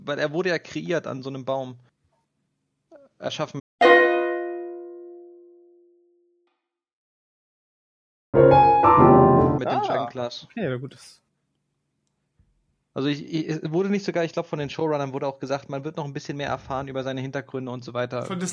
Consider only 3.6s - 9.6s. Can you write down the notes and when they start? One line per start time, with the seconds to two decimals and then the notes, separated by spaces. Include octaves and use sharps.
3.81 F4 B4 D#5 F5
8.34 C#3 F4 A#4 C5 C#5
8.51 G#5
8.83 B4 A5 A#5 C6 D6 E6
8.97 F1 E2 C#3 F4 G4
9.37 D3